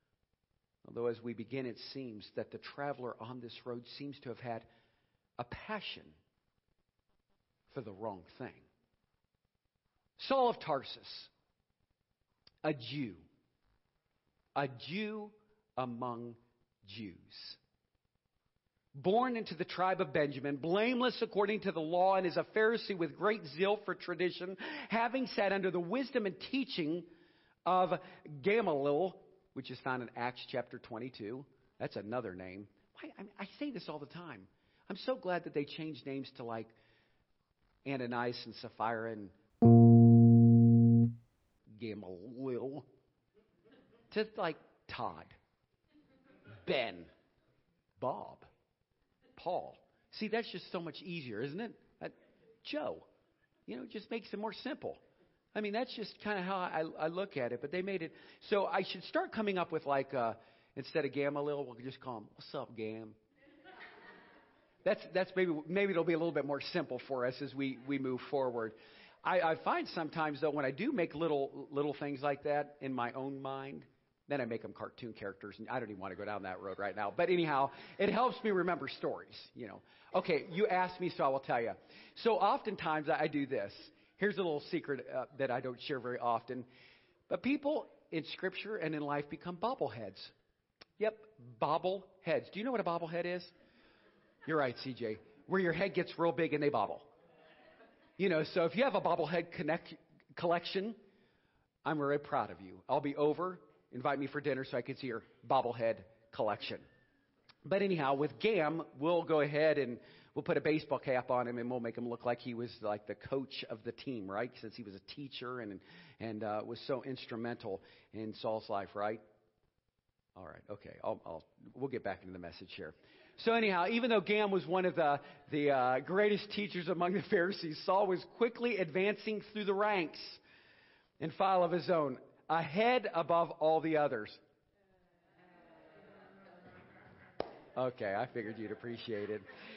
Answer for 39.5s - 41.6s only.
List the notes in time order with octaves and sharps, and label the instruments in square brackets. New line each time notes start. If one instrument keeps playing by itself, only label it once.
[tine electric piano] A#2 A#3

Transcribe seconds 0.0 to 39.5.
Although, as we begin, it seems that the traveler on this road seems to have had a passion for the wrong thing. Saul of Tarsus, a Jew, a Jew among Jews. Born into the tribe of Benjamin, blameless according to the law, and is a Pharisee with great zeal for tradition, having sat under the wisdom and teaching of Gamaliel, which is found in Acts chapter 22. That's another name. I, I say this all the time. I'm so glad that they changed names to like Ananias and Sapphira and